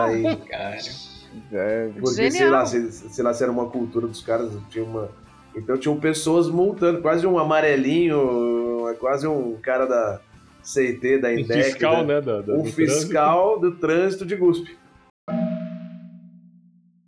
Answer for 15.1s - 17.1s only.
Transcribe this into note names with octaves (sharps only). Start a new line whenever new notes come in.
F3 F#3 A#3